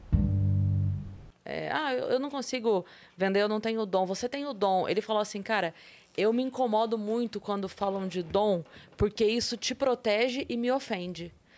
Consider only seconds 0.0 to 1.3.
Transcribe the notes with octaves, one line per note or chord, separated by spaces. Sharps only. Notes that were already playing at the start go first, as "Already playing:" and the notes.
G2 D3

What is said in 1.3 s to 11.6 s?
é, ah, eu, eu não consigo vender, eu não tenho dom. Você tem o dom. Ele falou assim, cara, eu me incomodo muito quando falam de dom, porque isso te protege e me ofende.